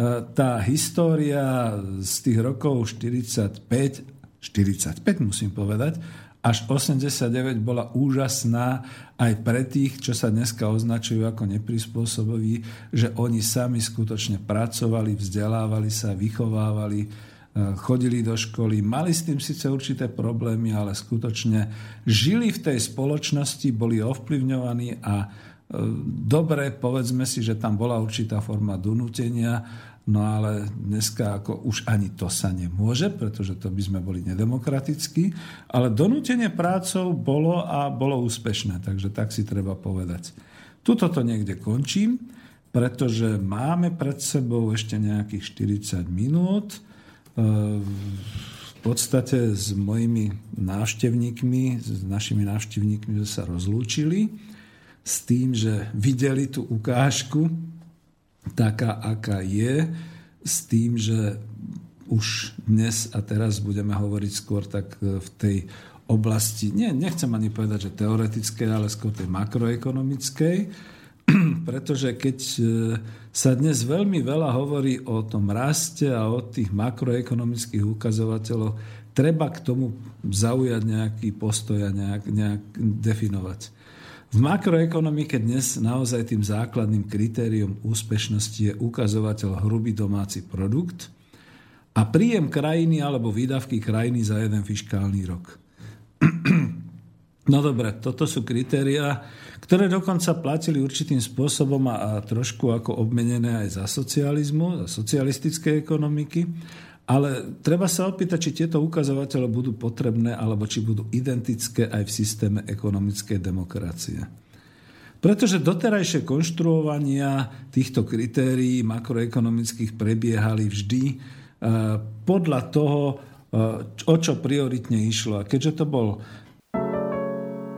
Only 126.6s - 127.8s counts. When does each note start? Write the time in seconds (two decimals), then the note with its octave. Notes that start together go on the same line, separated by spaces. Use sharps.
126.74 C#3 F#3 A3 E5
126.93 D5
127.12 C#5